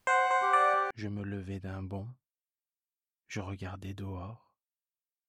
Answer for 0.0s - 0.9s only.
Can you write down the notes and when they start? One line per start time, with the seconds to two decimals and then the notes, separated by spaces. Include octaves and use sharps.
0.07 C5 F#5
0.31 C5
0.42 G4
0.53 D5